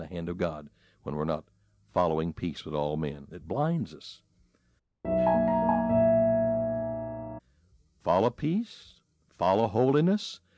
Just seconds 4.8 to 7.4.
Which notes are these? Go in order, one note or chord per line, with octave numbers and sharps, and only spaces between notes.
B1 E5
G#5
A#3
A#5
A#3
G#5
A#2 E5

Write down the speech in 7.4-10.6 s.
Follow peace, follow holiness,